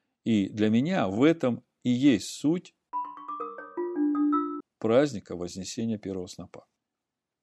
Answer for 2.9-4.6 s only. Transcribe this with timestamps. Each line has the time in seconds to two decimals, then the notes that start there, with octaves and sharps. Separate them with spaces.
2.93 B5
3.05 C6
3.17 C#6
3.28 D6
3.40 A#4 D#6
3.58 C#5
3.77 F4
3.96 D4
4.15 D4 D#6
4.33 F4 E6